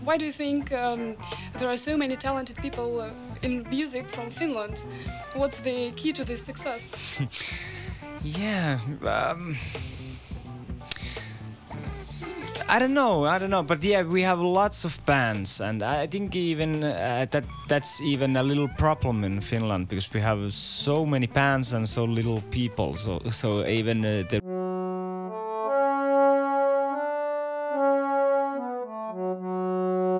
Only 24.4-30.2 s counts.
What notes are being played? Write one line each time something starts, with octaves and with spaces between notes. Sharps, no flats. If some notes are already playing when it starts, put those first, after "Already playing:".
F#3
A3
C#4
D4
C#4
B3
A3
F#3
F#3